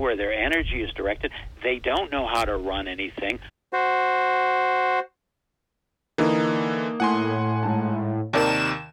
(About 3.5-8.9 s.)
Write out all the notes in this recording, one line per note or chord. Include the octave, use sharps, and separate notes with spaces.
F#4 C5
D3 E3 A#3 D#4
A2 F#5 G#5 C6
G#2 A5
D#2 C3 D#3 A#4 D5 A5 E7